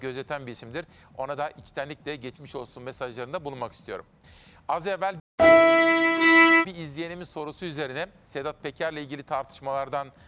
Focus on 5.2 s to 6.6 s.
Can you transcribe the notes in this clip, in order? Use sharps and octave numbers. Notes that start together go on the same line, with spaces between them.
E4 E5
E4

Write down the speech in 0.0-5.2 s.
gözeten bir isimdir. Ona da içtenlikle geçmiş olsun mesajlarında bulunmak istiyorum. Az evvel